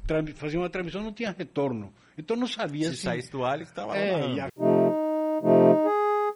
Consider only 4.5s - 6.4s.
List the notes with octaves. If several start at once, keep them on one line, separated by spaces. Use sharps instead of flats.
C3 F3 A3 D#4
C3 F3 A3 D#4
G#4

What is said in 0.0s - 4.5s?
Fazia uma transmissão não tinha retorno. Então não sabia se. Se saísse do ar, ele estava é, lá.